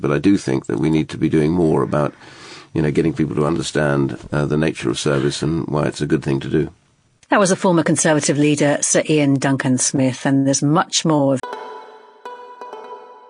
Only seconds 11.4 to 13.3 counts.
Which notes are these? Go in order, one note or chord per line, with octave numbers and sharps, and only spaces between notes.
B4
A4
B4
B4
A4
B4